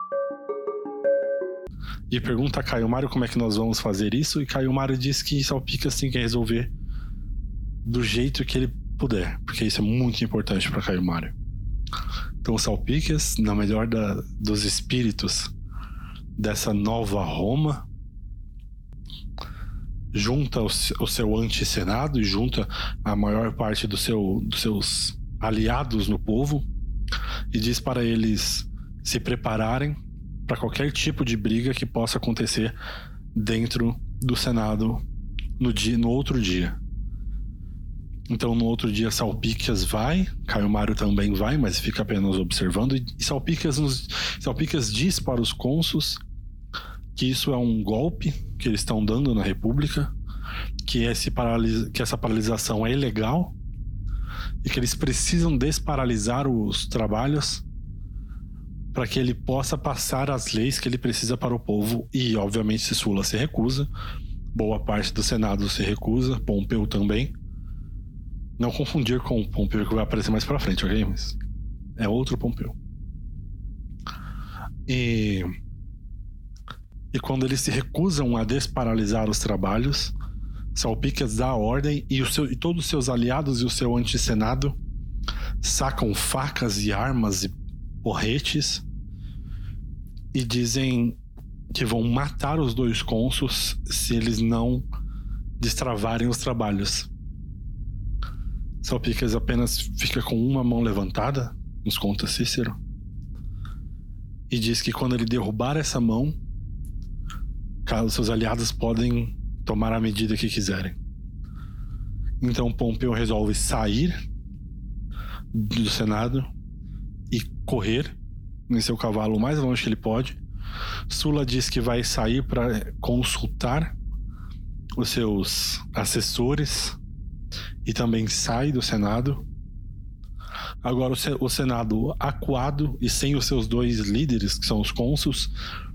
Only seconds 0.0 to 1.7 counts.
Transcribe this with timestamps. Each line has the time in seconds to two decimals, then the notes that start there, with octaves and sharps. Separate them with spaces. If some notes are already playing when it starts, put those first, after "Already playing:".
Already playing: D6
0.12 C#5
0.31 D4
0.49 G#4
0.67 G#4
0.86 D4
1.04 C#5
1.22 C#5
1.41 F#4